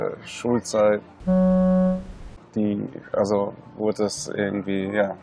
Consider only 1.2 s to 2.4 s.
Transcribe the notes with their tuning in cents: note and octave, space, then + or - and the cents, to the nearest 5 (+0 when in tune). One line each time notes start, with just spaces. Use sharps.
F#3 +0